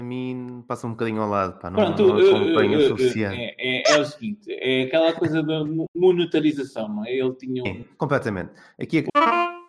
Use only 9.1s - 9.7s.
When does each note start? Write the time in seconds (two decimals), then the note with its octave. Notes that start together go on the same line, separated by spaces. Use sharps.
9.15 D4
9.21 E4
9.26 A#3
9.31 F4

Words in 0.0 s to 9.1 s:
mim passam um bocadinho ao lado, pá, não, Pronto, não acompanho o suficiente. É, é- é o seguinte, é aquela coisa da mo- monetarização, não é? Ele tinha um, Sim, completamente. Aqui, aqui